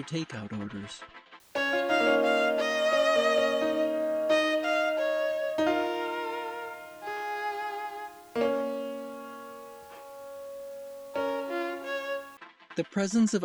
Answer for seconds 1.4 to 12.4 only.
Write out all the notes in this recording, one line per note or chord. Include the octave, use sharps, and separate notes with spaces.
C#4 C#5
F4
D#4 F5
A#3
C#4
F5
D#5
C#4
A#3
C#4
D#4
D#4 D#5
F5
C#5
D#4
F4 A#4
G#4
A#3
C#4
C#4 A#4
F4
C#5